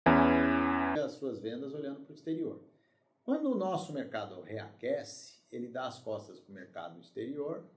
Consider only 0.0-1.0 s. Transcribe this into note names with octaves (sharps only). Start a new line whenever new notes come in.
E2 E3 C#4 E4